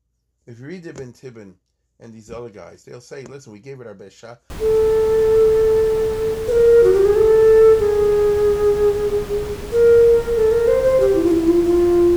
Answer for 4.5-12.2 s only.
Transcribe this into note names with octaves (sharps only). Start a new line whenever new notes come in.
A4
B4
A#4
F#4
G4
G#4
A4
G#4
A#4
A4
A#4
C5
C5
G4
E4
F4
E4
F4
F4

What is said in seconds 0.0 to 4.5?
If you read Ibn Tibbon and these other guys, they'll say, listen, we gave it our best shot.